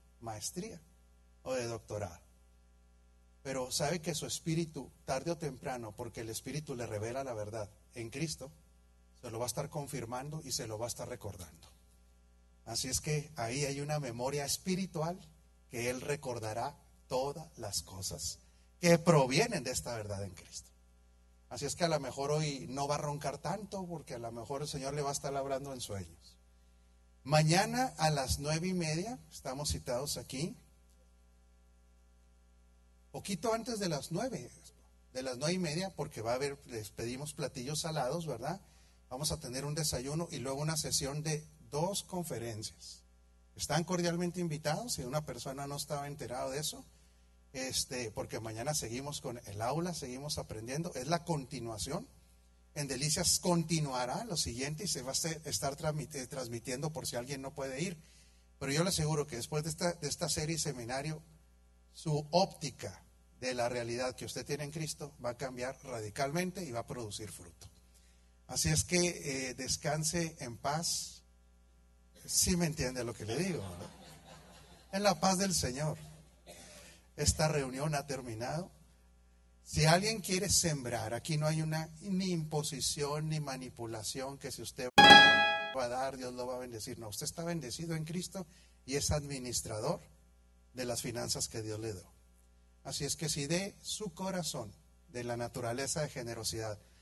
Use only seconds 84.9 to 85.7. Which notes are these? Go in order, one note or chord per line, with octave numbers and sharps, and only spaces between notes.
G#5
E5
G#5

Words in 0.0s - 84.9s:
maestría. o de doctorado. Pero sabe que su espíritu, tarde o temprano, porque el espíritu le revela la verdad en Cristo, se lo va a estar confirmando y se lo va a estar recordando. Así es que ahí hay una memoria espiritual que Él recordará todas las cosas que provienen de esta verdad en Cristo. Así es que a lo mejor hoy no va a roncar tanto porque a lo mejor el Señor le va a estar hablando en sueños. Mañana a las nueve y media estamos citados aquí. Poquito antes de las nueve, de las nueve y media, porque va a haber, les pedimos platillos salados, ¿verdad? Vamos a tener un desayuno y luego una sesión de dos conferencias. Están cordialmente invitados, si una persona no estaba enterado de eso, este, porque mañana seguimos con el aula, seguimos aprendiendo, es la continuación. En Delicias continuará lo siguiente y se va a estar transmitiendo por si alguien no puede ir. Pero yo le aseguro que después de esta, serie seminario, su óptica de la realidad que usted tiene en Cristo va a cambiar radicalmente y va a producir fruto. Así es que eh, descanse en paz. Si me entiende lo que le digo. En la paz del Señor. Esta reunión ha terminado. Si alguien quiere sembrar, aquí no hay una ni imposición ni manipulación que si usted